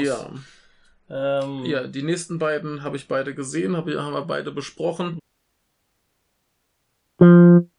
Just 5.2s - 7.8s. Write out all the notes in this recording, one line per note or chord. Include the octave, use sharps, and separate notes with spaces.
F3